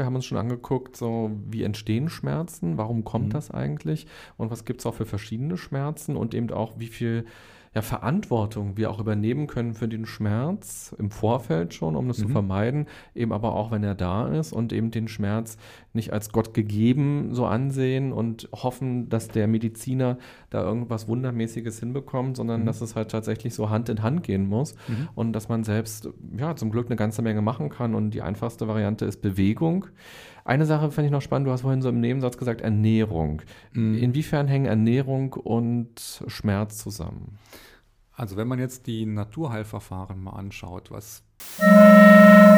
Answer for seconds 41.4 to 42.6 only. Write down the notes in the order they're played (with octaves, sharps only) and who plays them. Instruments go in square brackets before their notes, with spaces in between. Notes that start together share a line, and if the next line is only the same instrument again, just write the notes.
[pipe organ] F#3 G#3 D#5 E6 A#6